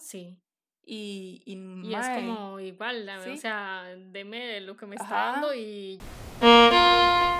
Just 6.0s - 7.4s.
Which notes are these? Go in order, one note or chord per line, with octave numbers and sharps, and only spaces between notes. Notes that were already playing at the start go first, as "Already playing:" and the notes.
A#3
F4